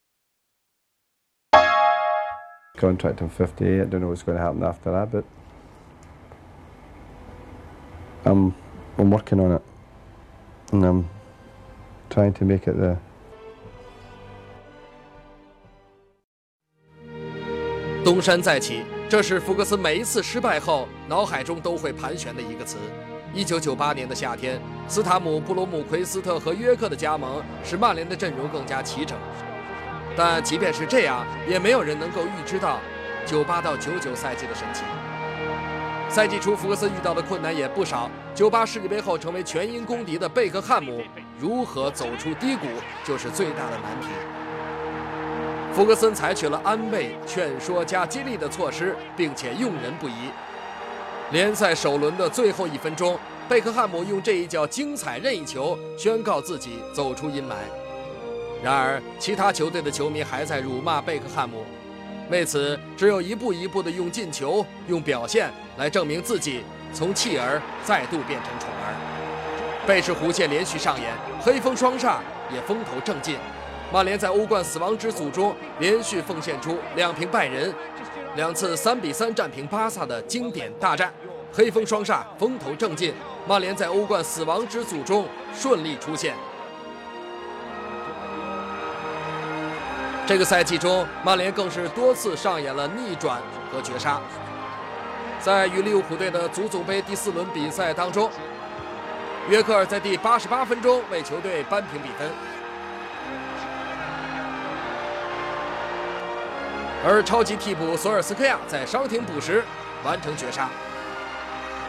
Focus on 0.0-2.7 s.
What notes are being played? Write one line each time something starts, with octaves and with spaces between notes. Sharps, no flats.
D#5 F5 G#5 C#6 E6 G#6